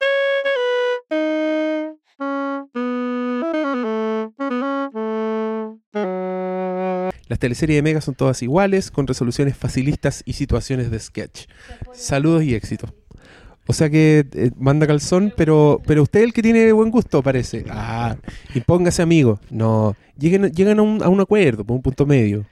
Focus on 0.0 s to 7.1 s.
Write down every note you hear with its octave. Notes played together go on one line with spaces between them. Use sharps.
C#5
C#5
B4
D#4
C#4
B3
E4
D#4
C#4
B3
A3
C#4
B3
C#4
A3
G#3
F#3